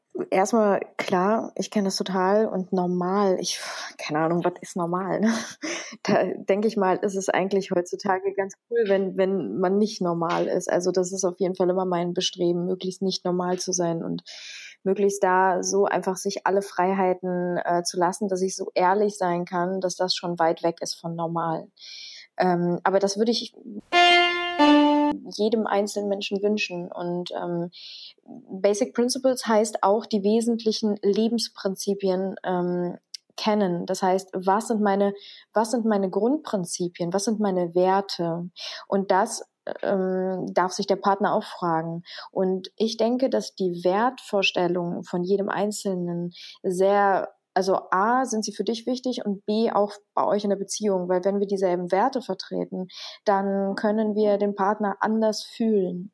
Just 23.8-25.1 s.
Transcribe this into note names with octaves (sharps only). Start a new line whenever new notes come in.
F4
D4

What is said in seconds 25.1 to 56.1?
jedem einzelnen Menschen wünschen. Und ähm, Basic Principles heißt auch die wesentlichen Lebensprinzipien ähm, kennen. Das heißt, was sind meine, was sind meine Grundprinzipien, was sind meine Werte? Und das ähm, darf sich der Partner auch fragen. Und ich denke, dass die Wertvorstellungen von jedem Einzelnen sehr also A, sind sie für dich wichtig und B, auch bei euch in der Beziehung, weil wenn wir dieselben Werte vertreten, dann können wir den Partner anders fühlen.